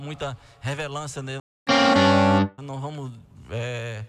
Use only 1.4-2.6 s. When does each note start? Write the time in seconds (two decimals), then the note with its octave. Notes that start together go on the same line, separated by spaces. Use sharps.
1.69 A#3 C4 C#4
1.95 G2 D4